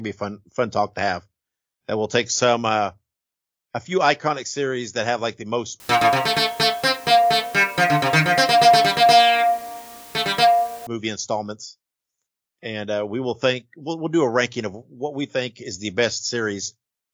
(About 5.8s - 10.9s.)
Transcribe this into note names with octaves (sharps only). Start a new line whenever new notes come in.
A#2
A2
C3
A3
A3
A3
C4
A#3
A3
G3
F3
D3
C3
D#3
F3
C4
A#3
A#3
A3
G3
A#3
A#3
A3
G3
A#3